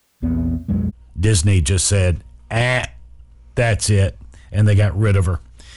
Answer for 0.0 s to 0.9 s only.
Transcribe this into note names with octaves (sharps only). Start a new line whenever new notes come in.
A#1 E2 B3 C4
B1 F2 F#3 G#3